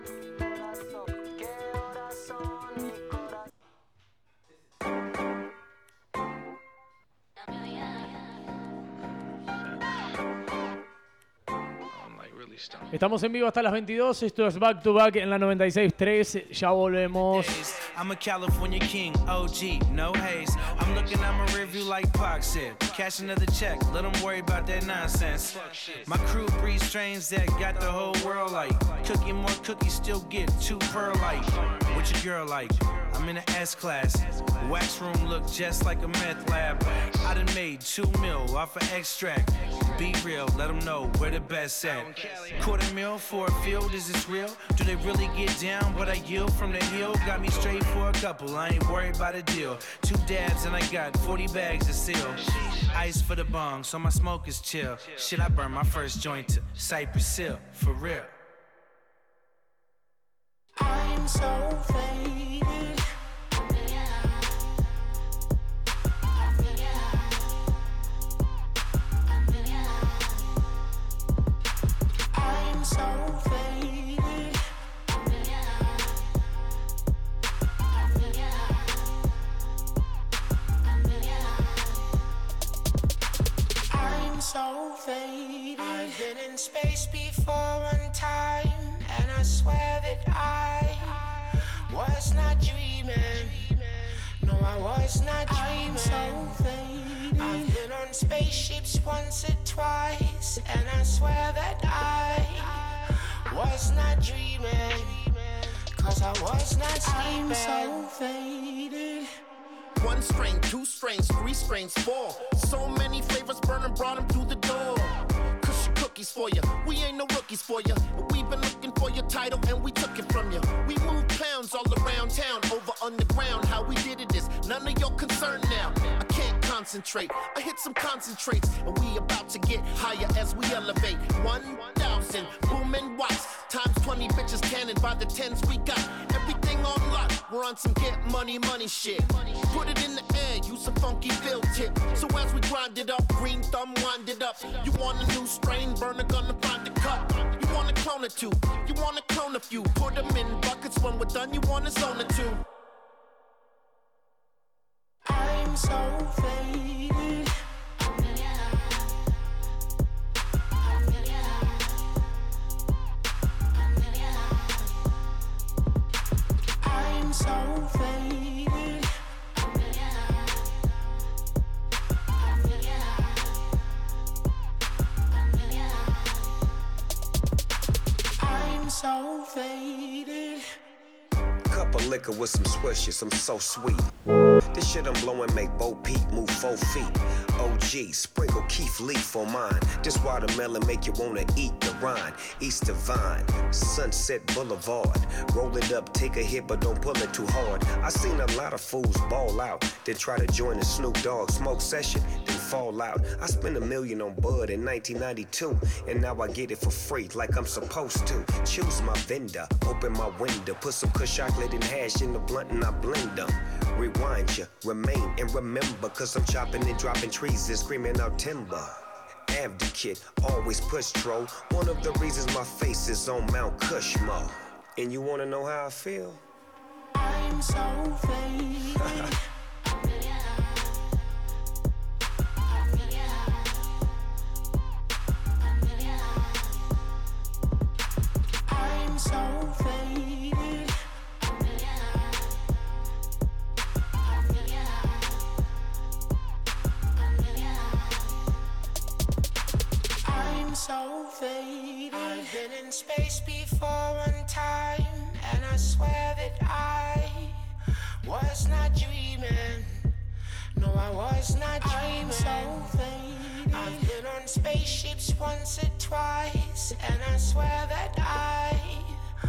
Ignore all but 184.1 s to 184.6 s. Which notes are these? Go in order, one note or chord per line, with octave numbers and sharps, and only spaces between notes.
A2 E3 G#4